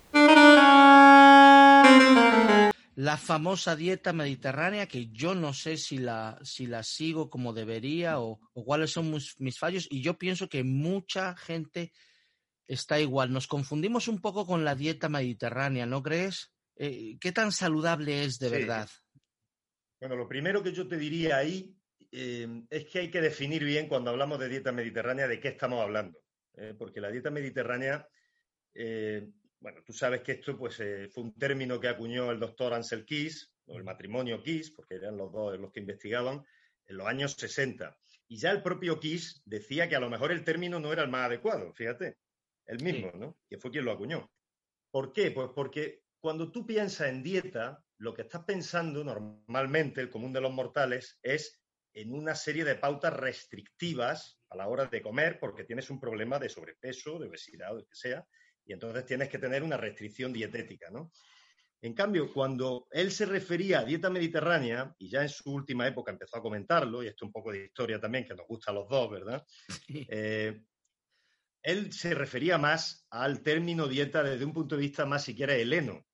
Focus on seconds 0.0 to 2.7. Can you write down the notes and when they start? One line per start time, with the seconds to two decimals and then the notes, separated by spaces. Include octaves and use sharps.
0.14 D4
0.28 D#4
0.36 D4
0.57 C#4
1.84 C4
2.00 C4
2.16 A#3
2.31 A3
2.48 G#3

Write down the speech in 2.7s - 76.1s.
la famosa dieta mediterránea que yo no sé si la, si la sigo como debería o, cuáles son mis, fallos y yo pienso que mucha gente está igual. Nos confundimos un poco con la dieta mediterránea, ¿no crees? Eh, ¿Qué tan saludable es de verdad? Bueno, lo primero que yo te diría ahí eh, es que hay que definir bien cuando hablamos de dieta mediterránea de qué estamos hablando. ¿eh? porque la dieta mediterránea bueno, tú sabes que esto pues, fue un término que acuñó el doctor Ansel Keys, o el matrimonio Keys, porque eran los dos los que investigaban, en los años 60. Y ya el propio Keys decía que a lo mejor el término no era el más adecuado, fíjate, el mismo, ¿no? Que fue quien lo acuñó. ¿Por qué? Pues porque cuando tú piensas en dieta, lo que estás pensando normalmente, el común de los mortales, es en una serie de pautas restrictivas a la hora de comer porque tienes un problema de sobrepeso, de obesidad o lo que sea, y entonces tienes que tener una restricción dietética, ¿no? En cambio, cuando él se refería a dieta mediterránea, y ya en su última época empezó a comentarlo, y esto es un poco de historia también, que nos gusta a los dos, ¿verdad? Eh, él se refería más al término dieta desde un punto de vista más siquiera heleno,